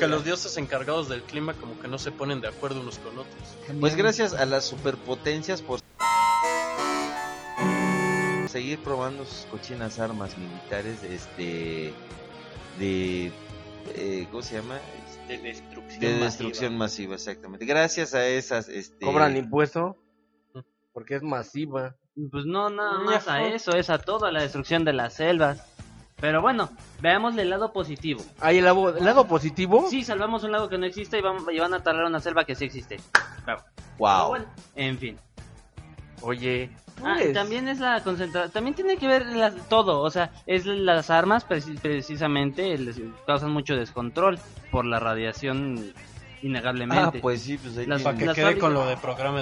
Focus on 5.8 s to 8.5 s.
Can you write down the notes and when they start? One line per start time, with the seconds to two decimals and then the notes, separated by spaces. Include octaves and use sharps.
6.00 F5 A#5 C6 E6
6.43 B3 E4 E5
6.78 D3 A3 F#4
7.16 A5
7.58 B2 D3 F#3 G4 A5 C#6